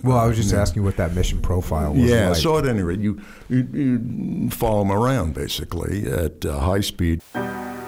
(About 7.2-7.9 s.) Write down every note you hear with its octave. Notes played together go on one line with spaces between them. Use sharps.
E2 B2 G3 G6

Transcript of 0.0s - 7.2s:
Well, I was just asking what that mission profile was Yeah, like. so at any rate, you, you, you follow him around basically at uh, high speed,